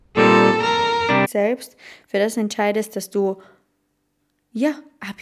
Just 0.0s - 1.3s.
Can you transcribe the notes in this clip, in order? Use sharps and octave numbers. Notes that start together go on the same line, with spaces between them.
A#2 G3 C4 D#4 A4
A#4
C3 G3 D4